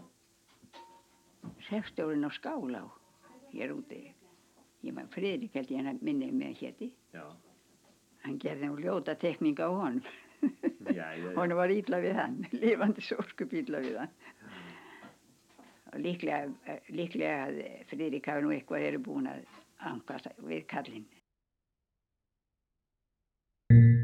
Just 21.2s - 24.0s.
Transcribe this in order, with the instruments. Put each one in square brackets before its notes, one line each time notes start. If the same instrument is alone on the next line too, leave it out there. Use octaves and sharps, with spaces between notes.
[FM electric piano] A#2